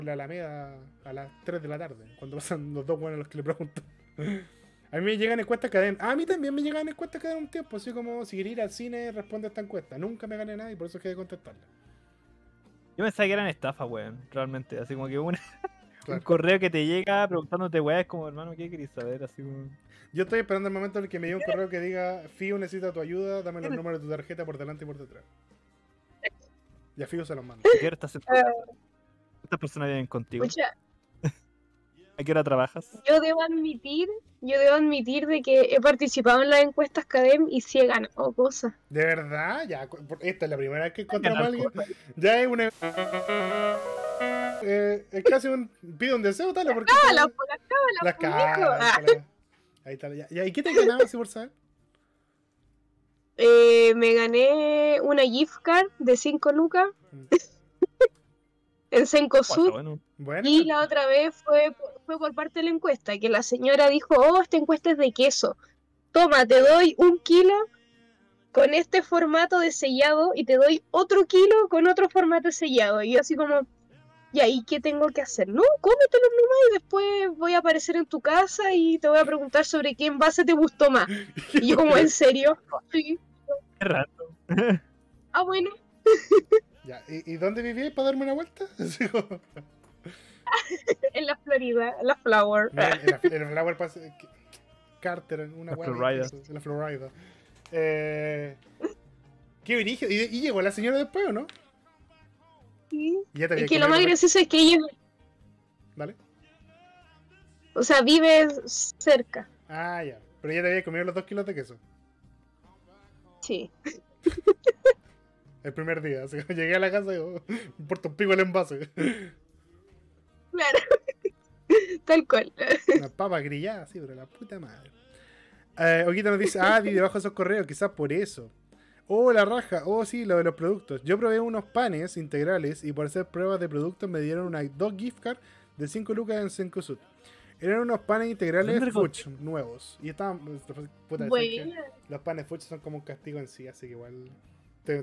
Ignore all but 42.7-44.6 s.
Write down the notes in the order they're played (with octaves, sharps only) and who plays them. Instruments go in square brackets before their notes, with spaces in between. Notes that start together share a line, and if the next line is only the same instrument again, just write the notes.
[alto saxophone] E3 [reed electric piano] F#5
[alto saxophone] F#3 [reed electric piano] E5
[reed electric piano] D#5
[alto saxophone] F#3
[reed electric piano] C#5
[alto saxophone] G#3 [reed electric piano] E5
[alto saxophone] F#3 [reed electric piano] F#5
[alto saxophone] G#3 [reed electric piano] E5
[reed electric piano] D#5
C#5
B4
F#5
D#5
E5
[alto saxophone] B3 [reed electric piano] D#5
[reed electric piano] E5
F#5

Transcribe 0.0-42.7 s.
la Alameda a las 3 de la tarde, cuando pasan los dos buenos los que le pregunto. A mí me llegan encuestas que den. A mí también me llegan encuestas que den un tiempo. Así como, si quería ir al cine, responde a esta encuesta. Nunca me gané nada y por eso quedé contestarla. Yo pensaba que eran estafas, weón. Realmente. Así como que una- un correo que te llega preguntándote, weón, es como, hermano, ¿qué querés saber? Así como. Yo estoy esperando el momento en el que me llegue un correo que diga, Fío necesita tu ayuda, dame los números de tu tarjeta por delante y por detrás. Y a Fío se los mando. ¿A qué hora estás sentado? ¿Cuántas personas viven contigo? Escucha, ¿A qué hora trabajas? yo debo admitir, yo debo admitir de que he participado en las encuestas CADEM y sí he ganado cosas. ¿De verdad? Ya, esta es la primera vez que encontramos a alguien. cosas. Ya es, una,